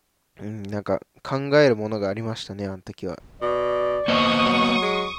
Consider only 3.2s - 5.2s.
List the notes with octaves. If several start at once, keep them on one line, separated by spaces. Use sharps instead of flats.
B2 D5
F3 A#3 B3 D#5 C#6 D#6
F#3
G#3